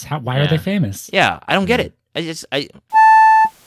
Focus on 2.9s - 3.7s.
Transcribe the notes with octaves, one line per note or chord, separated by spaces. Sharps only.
A5